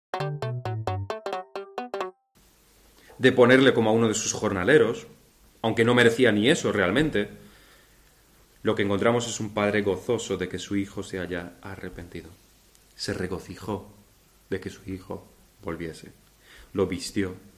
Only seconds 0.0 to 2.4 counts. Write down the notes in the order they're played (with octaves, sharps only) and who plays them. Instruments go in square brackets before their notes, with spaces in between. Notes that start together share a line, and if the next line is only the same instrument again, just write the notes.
[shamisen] F#3
[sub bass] D3 [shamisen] G3
[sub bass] B2 [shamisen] A3
[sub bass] A2 [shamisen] F#3
[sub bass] G2 [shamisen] F#3
[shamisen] A3
G3
F#3
G3
B3
G3
F#3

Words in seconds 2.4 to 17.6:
de ponerle como a uno de sus jornaleros, aunque no merecía ni eso realmente, lo que encontramos es un padre gozoso de que su hijo se haya arrepentido. Se regocijó de que su hijo volviese. Lo vistió,